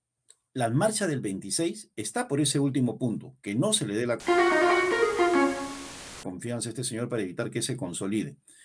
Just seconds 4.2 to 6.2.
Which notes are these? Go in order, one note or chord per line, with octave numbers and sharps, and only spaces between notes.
F4
F#4
D#4
F4
F#4
A#4
G#4
F4
C#4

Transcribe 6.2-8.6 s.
confianza a este señor para evitar que se consolide.